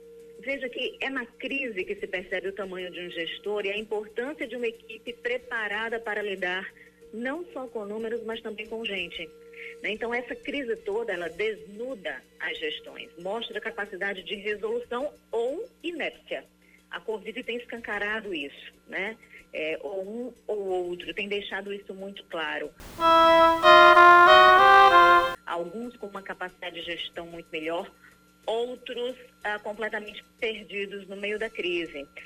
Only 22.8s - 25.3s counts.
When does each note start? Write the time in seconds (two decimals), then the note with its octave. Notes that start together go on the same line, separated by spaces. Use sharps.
23.01 E4 E5
23.64 F4 D#5
23.95 F4
24.27 F#4 D#5
24.59 G4 C5
24.91 F4